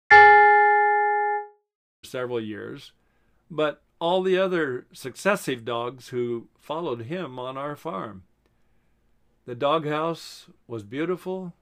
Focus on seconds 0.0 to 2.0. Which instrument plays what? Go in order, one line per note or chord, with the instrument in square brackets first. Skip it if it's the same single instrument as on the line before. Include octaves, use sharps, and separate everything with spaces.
[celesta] G#4 G#5 F6 A6 C7